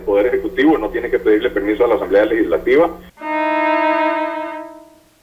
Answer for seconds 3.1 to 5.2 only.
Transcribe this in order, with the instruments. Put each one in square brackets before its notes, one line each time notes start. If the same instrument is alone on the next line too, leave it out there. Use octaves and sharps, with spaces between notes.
[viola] D#4 E4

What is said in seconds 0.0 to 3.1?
Poder Ejecutivo, no tiene que pedirle permiso a la Asamblea Legislativa